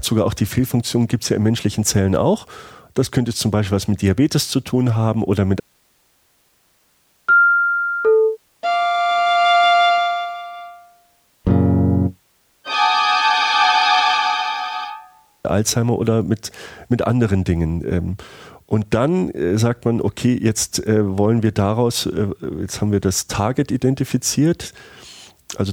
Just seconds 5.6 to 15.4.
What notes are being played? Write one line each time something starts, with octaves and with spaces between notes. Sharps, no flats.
F6
A4
F5 D6
F#2 A#2 C#3
F#5 G#5 A5 D6 D#6 G6